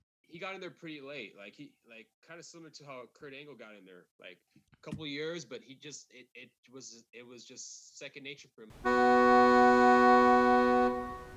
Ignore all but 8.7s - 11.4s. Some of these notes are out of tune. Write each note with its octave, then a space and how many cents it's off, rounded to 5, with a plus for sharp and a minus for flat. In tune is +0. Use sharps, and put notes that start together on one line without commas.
B3 +0 F#4 +10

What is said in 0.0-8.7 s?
he got in there pretty late. Like he like kind of similar to how Kurt Angle got in there, like a couple years, but he just it it was it was just second nature for him.